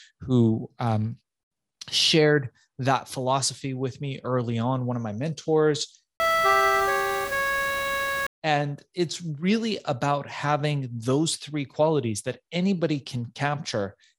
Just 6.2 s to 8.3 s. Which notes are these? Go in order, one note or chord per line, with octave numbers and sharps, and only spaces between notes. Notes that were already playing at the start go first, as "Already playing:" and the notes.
Already playing: E5
G4
C#5
C#5